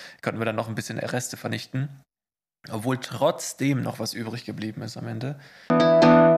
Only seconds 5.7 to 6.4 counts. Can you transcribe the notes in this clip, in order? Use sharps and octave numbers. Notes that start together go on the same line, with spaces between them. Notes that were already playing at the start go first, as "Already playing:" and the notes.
Already playing: E3 B3 D4
E4
E3 B3 D4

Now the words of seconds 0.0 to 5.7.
konnten wir dann noch ein bisschen Reste vernichten. Obwohl trotzdem noch was übrig geblieben ist am Ende.